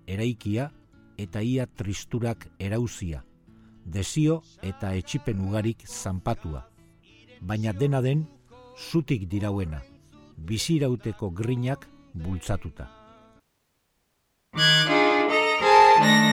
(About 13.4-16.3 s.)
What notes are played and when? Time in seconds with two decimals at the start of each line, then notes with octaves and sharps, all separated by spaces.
14.55 D#3 D6 F#6 G#6
14.88 D4 D#4 F4 G#4
15.29 A4 D#5 A#5
15.61 G#4 A#4 C5 G#5 A5
15.98 D#3 A3 D4 A#6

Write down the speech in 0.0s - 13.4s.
eraikia eta ia tristurak erauzia. Desio eta etxipen ugarik zanpatua. Baina dena den, zutik dirauena. Bizirauteko grinak bultzatuta.